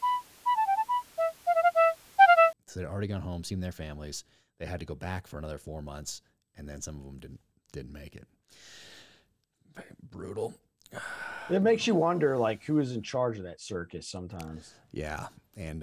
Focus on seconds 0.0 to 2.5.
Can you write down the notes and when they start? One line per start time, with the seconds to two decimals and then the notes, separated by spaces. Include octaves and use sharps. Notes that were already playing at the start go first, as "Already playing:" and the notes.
0.02 B5
0.46 B5
0.56 A5
0.67 G5
0.77 A5
0.89 B5
1.18 E5
1.47 F5
1.55 E5
1.63 F5
1.75 E5
2.19 G5
2.27 F5
2.36 E5